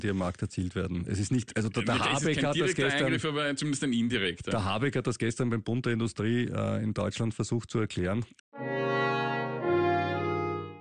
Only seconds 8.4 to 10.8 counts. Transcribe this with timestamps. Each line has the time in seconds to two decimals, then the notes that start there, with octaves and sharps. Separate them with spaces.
8.56 C3 D#3 A#3 C#4
9.60 G2 D#3 A#3 C#4 F4
10.13 F4 G#4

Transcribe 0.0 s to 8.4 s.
die am Markt erzielt werden. Es ist nicht, also der, der Habeck hat das gestern... Eingriff, aber zumindest ein indirekter. Der Habeck hat das gestern beim Bund der Industrie äh, in Deutschland versucht zu erklären.